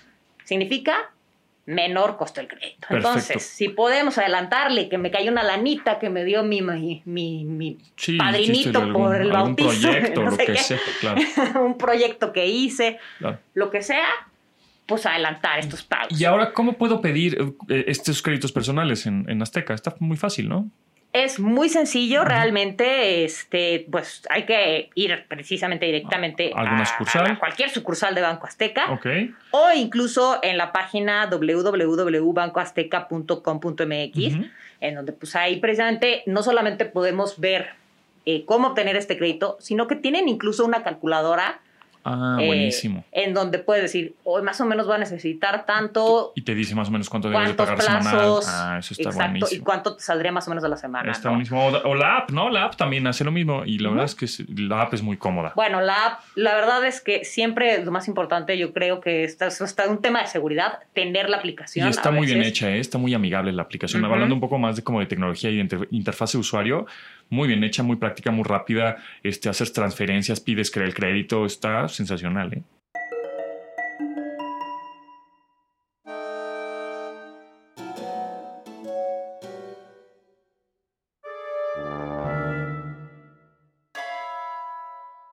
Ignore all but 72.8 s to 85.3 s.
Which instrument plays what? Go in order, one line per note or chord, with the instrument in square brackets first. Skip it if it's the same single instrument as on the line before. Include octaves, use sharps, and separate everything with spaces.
[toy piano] F5
A#4
C#5
E5
F5
D4
D5
B5
B5
[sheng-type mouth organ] A3 D#4 G5
[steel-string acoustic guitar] F#3 E4 F4 A5
F#3 A3 B3 C4 D#4
A3 E4 A4
C#5 F#5
G3 F#4 G4 B4
[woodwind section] G#4 A4 D5
[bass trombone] D2
[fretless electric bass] D3 D#3 B3 [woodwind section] A#4 D5 E5
[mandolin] C#5 E5 F5 B5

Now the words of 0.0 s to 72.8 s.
significa menor costo el crédito. Entonces, si podemos adelantarle que me cayó una lanita que me dio mi, mi, mi, padrinito por el bautizo, proyecto, lo que sea, claro. un proyecto que hice, lo que sea, pues adelantar estos pagos. Y ahora, ¿cómo puedo pedir eh, estos créditos personales en, en Azteca? Está muy fácil, ¿no? Es muy sencillo, realmente, este, pues hay que ir precisamente directamente a, sucursal? cualquier sucursal de Banco Azteca. O incluso en la página www.bancoazteca.com.mx, en donde pues ahí precisamente no solamente podemos ver eh, cómo obtener este crédito, sino que tienen incluso una calculadora Ah, eh, buenísimo. En donde puedes decir, hoy más o menos va a necesitar tanto. Y te dice más o menos cuánto debes de pagar plazos, Ah, eso está exacto, Y cuánto te saldría más o menos de la semana. Está buenísimo. O, la app, ¿no? La app también hace lo mismo. Y la verdad es que la app es muy cómoda. Bueno, la app, la verdad es que siempre lo más importante, yo creo que está, está un tema de seguridad, tener la aplicación. Y está muy bien hecha, ¿eh? está muy amigable la aplicación. Hablando un poco más de como de tecnología y de interfaz de usuario, muy bien hecha, muy práctica, muy rápida. Este, haces transferencias, pides el crédito, está sensacional, ¿eh?